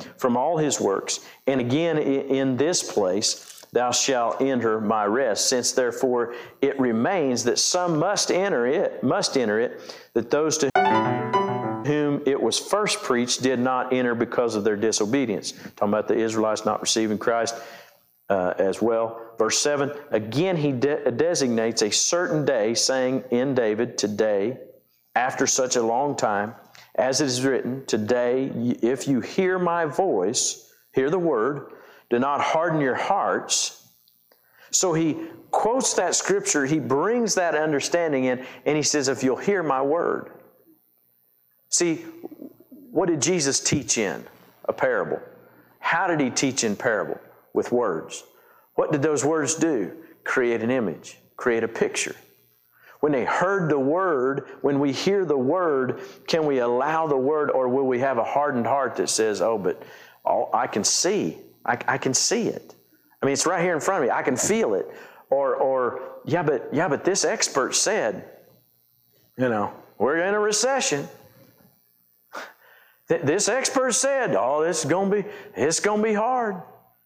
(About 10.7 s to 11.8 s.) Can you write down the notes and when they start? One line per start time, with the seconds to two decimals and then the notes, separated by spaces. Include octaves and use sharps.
10.75 G3 F#5
10.85 A5
10.90 A2 B5
11.05 B2
11.19 A3
11.33 G3 B5
11.48 B2
11.63 A2